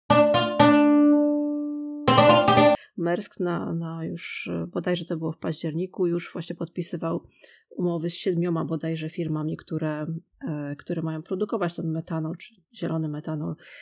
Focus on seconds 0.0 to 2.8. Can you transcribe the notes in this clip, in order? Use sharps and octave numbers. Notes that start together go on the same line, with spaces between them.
D4
F4
D4
C4
D4
F4
G4
D4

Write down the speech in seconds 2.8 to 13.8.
Mersk na, na już, e, bodajże to było w październiku, już właśnie podpisywał umowy z siedmioma bodajże firmami, które, e, które mają produkować ten metanol, czy zielony metanol